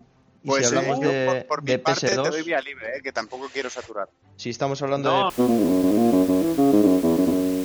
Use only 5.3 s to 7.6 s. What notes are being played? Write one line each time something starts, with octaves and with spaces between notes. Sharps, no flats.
B2
A#2
G#2
E2
F#2
F#2
G#2
A#2
F#2
F#2
E3
C#3
G#2
G#2
F#2
E2
F#2
E2
F#2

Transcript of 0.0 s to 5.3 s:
Y pues si hablamos eh, de, por, por mi de parte te doy PS2, vía libre, ¿eh? que tampoco quiero saturar. si estamos hablando No.